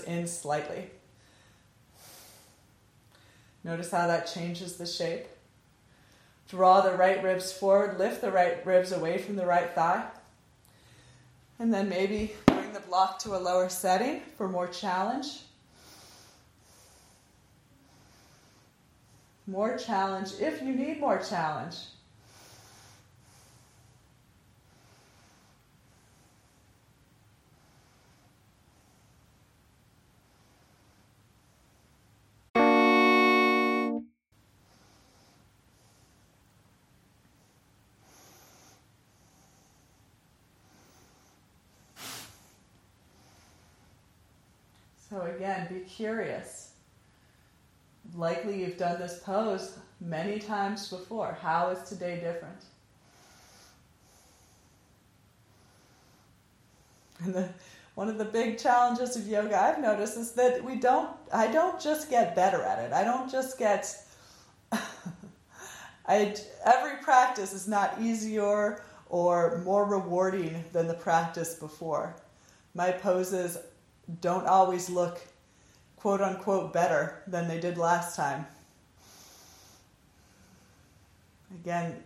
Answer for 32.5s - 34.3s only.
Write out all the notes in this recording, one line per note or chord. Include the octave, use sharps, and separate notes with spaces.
A#3 D4 F#4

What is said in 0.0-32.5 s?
in slightly. Notice how that changes the shape. Draw the right ribs forward, lift the right ribs away from the right thigh. And then maybe bring the block to a lower setting for more challenge. More challenge if you need more challenge.